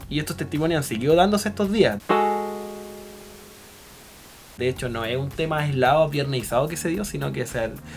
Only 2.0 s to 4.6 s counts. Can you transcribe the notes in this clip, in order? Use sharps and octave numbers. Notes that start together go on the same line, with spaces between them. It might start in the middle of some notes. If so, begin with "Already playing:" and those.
G#3 F#4 A4 G#5